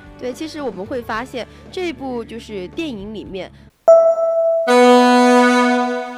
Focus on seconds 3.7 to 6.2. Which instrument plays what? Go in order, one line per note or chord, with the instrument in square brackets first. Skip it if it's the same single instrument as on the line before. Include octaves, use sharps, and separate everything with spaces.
[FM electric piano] E5
[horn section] B3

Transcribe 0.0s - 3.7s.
对，其实我们会发现这部就是电影里面。